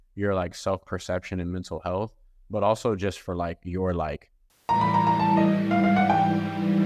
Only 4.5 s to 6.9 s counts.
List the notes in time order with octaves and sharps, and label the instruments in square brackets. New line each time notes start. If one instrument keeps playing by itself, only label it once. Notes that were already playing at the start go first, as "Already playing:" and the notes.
[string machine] A2 E3 G3 [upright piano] A#5
[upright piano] B5
A#5
A#5
A5
D#5
[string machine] G#2 E3 G3 [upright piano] F5
[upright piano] F5
F#5
G5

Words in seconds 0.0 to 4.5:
your like self perception and mental health, but also just for like your like